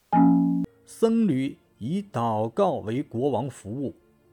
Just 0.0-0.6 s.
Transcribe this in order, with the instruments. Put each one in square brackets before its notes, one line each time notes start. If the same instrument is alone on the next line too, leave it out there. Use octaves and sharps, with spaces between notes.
[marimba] F3 A#3 C#4 G#5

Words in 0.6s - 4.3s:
僧侣以祷告为国王服务，